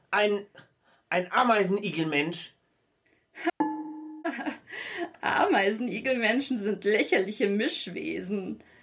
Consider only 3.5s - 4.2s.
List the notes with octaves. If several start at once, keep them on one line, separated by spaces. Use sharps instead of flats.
D#4